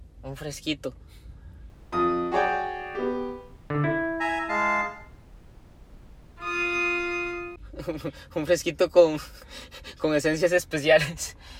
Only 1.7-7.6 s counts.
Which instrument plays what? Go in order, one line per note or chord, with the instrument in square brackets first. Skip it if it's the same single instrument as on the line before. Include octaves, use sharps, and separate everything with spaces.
[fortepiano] F2 D#6
F#4 G#4 C#5 D5 G5
B3 G4
[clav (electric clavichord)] D3
E4
[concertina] E5 G#5 A#5
G#3 F5 A5
[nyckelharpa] F4 D#6